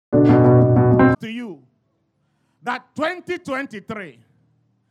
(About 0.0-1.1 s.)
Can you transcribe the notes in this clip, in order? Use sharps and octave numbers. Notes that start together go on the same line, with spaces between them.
B2 D3 D4
B2
B2
B2
B2
B2
C4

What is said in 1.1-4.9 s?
to you that 2023,